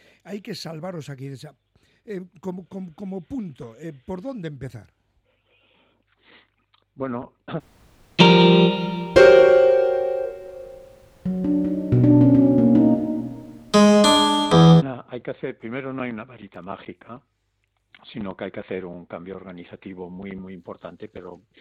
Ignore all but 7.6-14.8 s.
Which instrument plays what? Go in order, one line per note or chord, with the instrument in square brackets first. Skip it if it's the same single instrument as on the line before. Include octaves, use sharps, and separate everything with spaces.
[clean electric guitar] F3 G3 A#4
[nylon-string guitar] F#4 G4 A#4 C5 C#5
[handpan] F#3
D4
D#4
B2
D4
C#4
C#4
A#3
D#4
[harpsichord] G#3
D4
E2